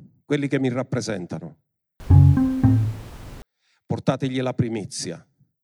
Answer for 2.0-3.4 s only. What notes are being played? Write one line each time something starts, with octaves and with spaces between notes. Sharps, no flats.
F#2 C#3 C#4
C4
A2 C4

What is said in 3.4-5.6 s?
portategli la primizia.